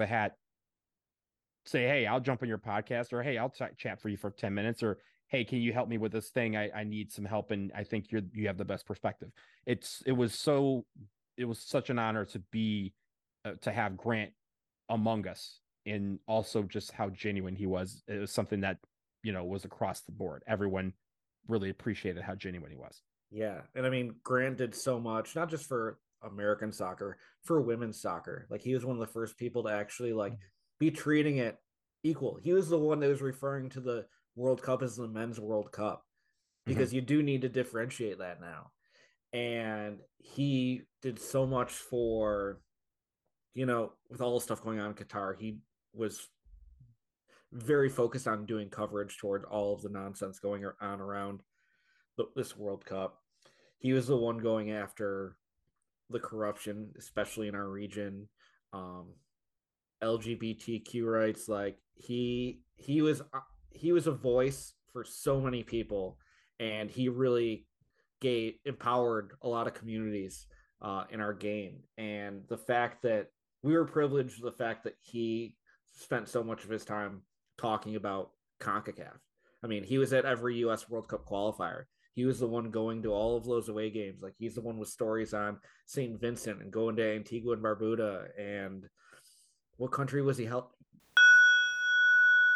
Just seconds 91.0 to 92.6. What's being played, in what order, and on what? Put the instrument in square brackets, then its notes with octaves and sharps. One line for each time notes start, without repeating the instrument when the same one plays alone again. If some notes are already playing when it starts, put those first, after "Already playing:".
[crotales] F#6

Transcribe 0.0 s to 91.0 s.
hat say, hey, I'll jump on your podcast, or hey, I'll t- chat for you for ten minutes, or hey, can you help me with this thing? I I need some help, and I think you're you have the best perspective. It's it was so it was such an honor to be uh, to have Grant among us and also just how genuine he was. It was something that, you know, was across the board. Everyone really appreciated how genuine he was. Yeah. And I mean, Grant did so much, not just for American soccer, for women's soccer. Like he was one of the first people to actually like be treating it equal. He was the one that was referring to the World Cup is the men's World Cup because mm-hmm. you do need to differentiate that now. And he did so much for, you know, with all the stuff going on in Qatar, he was very focused on doing coverage toward all of the nonsense going on around the, this World Cup. He was the one going after the corruption, especially in our region. Um, LGBTQ rights, like he he was he was a voice for so many people, and he really gave empowered a lot of communities uh, in our game. And the fact that we were privileged, the fact that he spent so much of his time talking about CONCACAF. I mean, he was at every U.S. World Cup qualifier. He was the one going to all of those away games. Like he's the one with stories on St. Vincent and going to Antigua and Barbuda. And what country was he held?